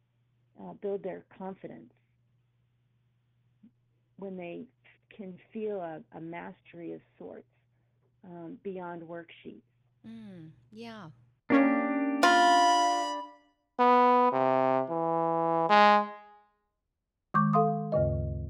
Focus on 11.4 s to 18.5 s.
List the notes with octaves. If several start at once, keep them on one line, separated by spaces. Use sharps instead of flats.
A#3 C#4 D4 G4
F4 B5
B3
C3
E3
G#3
D#3 G#3 C#6 D6 G6
A4 F5 C6 D#6
D2 G2 C#3 D#5